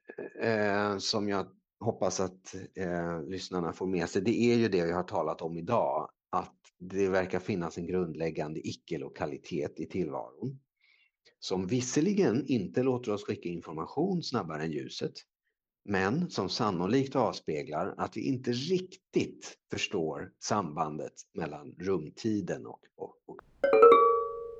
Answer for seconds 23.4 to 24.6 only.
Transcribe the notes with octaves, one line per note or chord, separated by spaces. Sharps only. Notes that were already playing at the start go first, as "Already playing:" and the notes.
C#5
A4
A#4
G#4